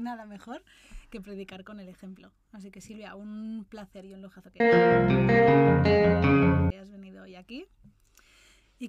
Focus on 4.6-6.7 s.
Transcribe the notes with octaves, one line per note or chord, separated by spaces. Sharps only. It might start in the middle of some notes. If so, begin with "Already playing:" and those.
Already playing: A#3
F3
C2
C3
A#3
C#3
F2
G#3
F2
C#3
F2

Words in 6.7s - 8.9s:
hayas venido hoy aquí y